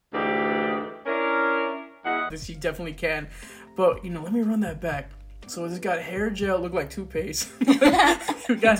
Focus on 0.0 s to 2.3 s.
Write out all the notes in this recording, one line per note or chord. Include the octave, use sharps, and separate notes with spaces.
D2 G#2 E3 G4 D5
C#4 D4 E4 A#4
E2 G#3 F#5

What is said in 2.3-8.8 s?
this, you definitely can. But you know, let me run that back. So it's got hair gel, look like toothpaste. we got